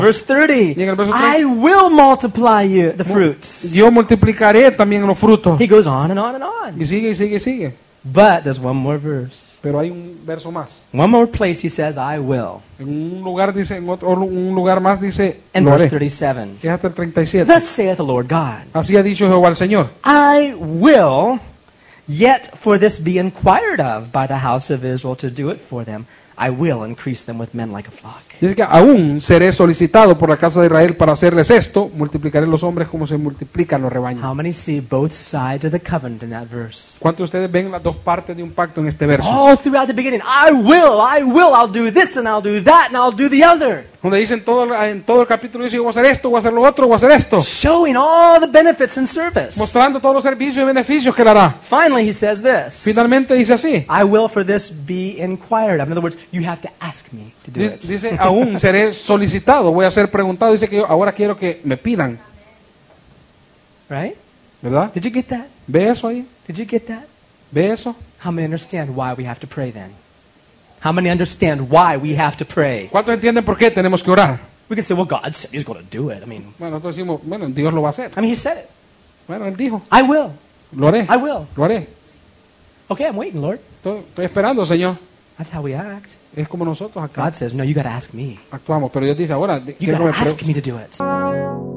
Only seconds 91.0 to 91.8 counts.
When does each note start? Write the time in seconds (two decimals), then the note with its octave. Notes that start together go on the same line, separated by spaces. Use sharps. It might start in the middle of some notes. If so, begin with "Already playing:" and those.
Already playing: F#2 C#3 F#3 B3 C#4
91.11 F#2
91.30 C#3
91.50 B3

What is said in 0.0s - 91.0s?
verse 30. Y en el verso I will multiply you the fruits. Yo multiplicaré también los frutos. He goes on and on and on. Y sigue y sigue y sigue. But there's one more verse. Pero hay un verso más. One more place he says, I will. En un lugar dice, en otro un lugar más dice, In lo verse haré. 37. Es hasta el 37. Thus saith the Lord God. Así ha dicho Jehová el Señor. I will yet for this be inquired of by the house of Israel to do it for them. I will increase them with men like a flock. Dice que aún seré solicitado por la casa de Israel para hacerles esto, multiplicaré los hombres como se multiplican los rebaños. How many see both sides of the covenant in that verse? ¿Cuántos de ustedes ven las dos partes de un pacto en este verso? All throughout the beginning, I will, I will, I'll do this and I'll do that and I'll do the other. Donde dicen todo, en todo el capítulo dice, yo voy a hacer esto, voy a hacer lo otro, voy a hacer esto. Showing all the benefits and service. Mostrando todos los servicios y beneficios que le hará. Finally, he says this Finalmente dice así. I will for this be inquired of. In other words, you have to ask me to do Dice, it. dice, aún seré solicitado, voy a ser preguntado. Dice que yo ahora quiero que me pidan. Right? ¿Verdad? Did you get that? ¿Ve eso ahí? Did you get that? ¿Ve eso? How many understand why we have to pray then? How many understand why we have to pray? ¿Cuántos entienden por qué tenemos que orar? We can say, well, God said He's going to do it. I mean, Bueno, nosotros decimos, bueno, Dios lo va a hacer. I mean, He said it. Bueno, Él dijo, I will. lo haré, I will. lo haré. Okay, I'm waiting, Lord. Estoy, estoy esperando, Señor. That's how we act. Es como nosotros acá God says, no, you got to ask me. actuamos. Pero Dios dice, ahora, You got que me to ask me to do it.